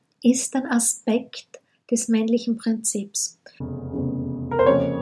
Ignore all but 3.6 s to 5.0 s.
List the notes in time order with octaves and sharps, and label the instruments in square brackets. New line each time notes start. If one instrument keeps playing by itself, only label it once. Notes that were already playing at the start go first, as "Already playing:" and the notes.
Already playing: [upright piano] F1 E2 C#3
F1 E2 C#3
A#4
C5
F2 C#3 F3 A#3 C#5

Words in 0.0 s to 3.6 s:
ist ein Aspekt des männlichen Prinzips.